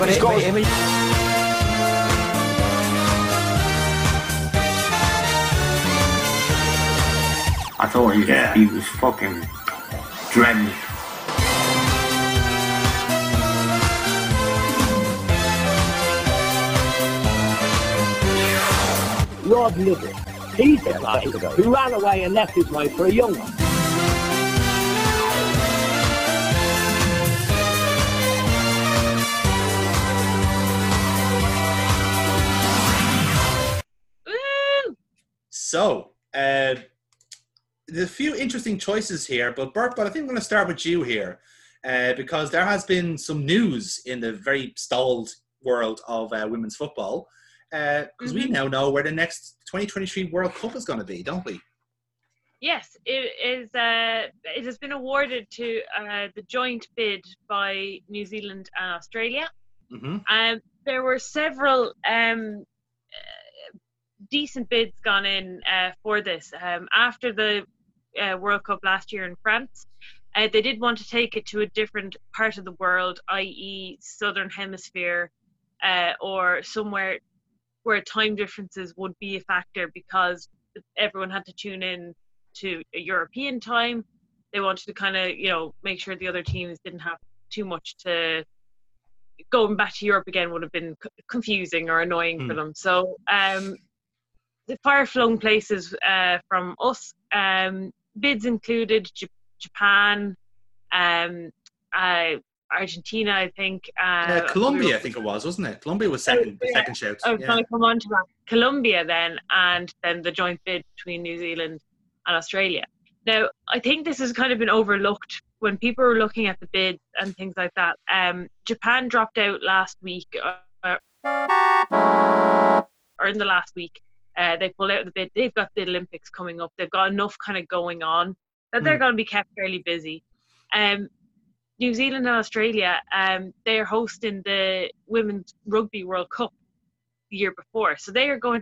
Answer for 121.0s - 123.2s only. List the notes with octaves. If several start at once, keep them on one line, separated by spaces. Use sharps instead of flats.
C#4 D5 F5
F#4 G4 A5 A#5 C#6
F#3 G#3 A3 C#4 E4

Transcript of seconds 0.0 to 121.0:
if he scores. I thought he, he was fucking dreading. Rob Little, he's the guy who ran away and left his wife for a young one. So, uh, there's a few interesting choices here, but Bert, but I think I'm going to start with you here uh, because there has been some news in the very stalled world of uh, women's football because we Mhm. now know where the next 2023 World Cup is going to be, don't we? Yes, it is. Uh, it has been awarded to uh, the joint bid by New Zealand and Australia. hmm Um, there were several um, uh, decent bids gone in uh, for this. Um, after the uh, World Cup last year in France, uh, they did want to take it to a different part of the world, i.e., Southern Hemisphere, uh, or somewhere where time differences would be a factor because everyone had to tune in to a European time. They wanted to kind of, you know, make sure the other teams didn't have too much to going back to Europe again would have been c- confusing or annoying for Hmm. them. So um, the far flung places uh, from us um, bids included J- Japan, um, uh, Argentina, I think. Uh, Uh, Colombia, we I think it was, wasn't it? Colombia was second, the yeah. second shout. I was Yeah. going to come on to that. Colombia then, and then the joint bid between New Zealand and Australia. Now, I think this has kind of been overlooked when people were looking at the bids and things like that. Um, Japan dropped out last week, uh,